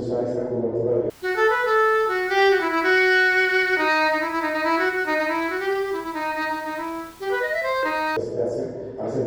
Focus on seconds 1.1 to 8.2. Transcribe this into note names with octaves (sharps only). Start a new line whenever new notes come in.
F#4
A4
B4
A4
F#4
G4
F#4
E4
E4
F#4
D#4
D#4
E4
E4
D#4
D#4
E4
F#4
F#4
D#4
D#4
E4
F#4
G4
G4
G4
E4
E4
D#4
D#4
D#4
D#4
E4
G4
B4
D#5
E5
C5
D#4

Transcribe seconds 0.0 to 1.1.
usar esta curvatura del